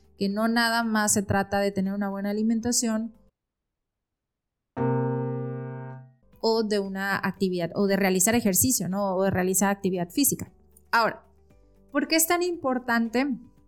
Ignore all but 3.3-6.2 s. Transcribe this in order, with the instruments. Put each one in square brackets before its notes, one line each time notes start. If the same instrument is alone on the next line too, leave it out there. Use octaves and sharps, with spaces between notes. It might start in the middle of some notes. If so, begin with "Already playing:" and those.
[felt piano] C3 A#3